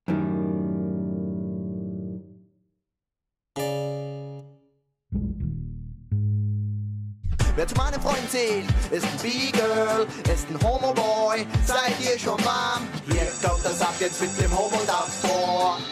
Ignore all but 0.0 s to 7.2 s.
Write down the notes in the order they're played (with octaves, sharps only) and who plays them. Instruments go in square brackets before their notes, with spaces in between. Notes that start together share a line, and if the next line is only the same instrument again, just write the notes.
[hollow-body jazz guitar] F#2 A2 D#3 G3
[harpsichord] C#3 D5
[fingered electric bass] E1 A#1 G3 G#3
D#1 D#2
G#2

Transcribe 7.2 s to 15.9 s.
Wer zu meinen Freunden zählt, ist ein B-Girl, ist ein Homo-Boy. Seid ihr schon warm? Hier kommt das ab jetzt mit dem Homo-Dance vor.